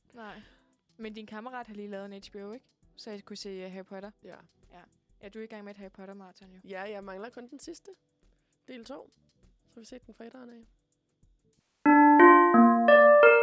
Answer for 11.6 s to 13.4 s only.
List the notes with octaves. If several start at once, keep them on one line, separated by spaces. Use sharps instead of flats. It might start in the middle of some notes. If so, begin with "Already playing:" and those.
D4
F4
A#3
D5
A#4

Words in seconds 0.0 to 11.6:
Nej. Men din kammerat har lige lavet en HBO, ikke? Så jeg kunne se uh, Harry Potter. Ja. Ja, du er i gang med et Harry Potter-marathon, jo. Ja, jeg mangler kun den sidste. Del 2. Så vi set den fra etteren af.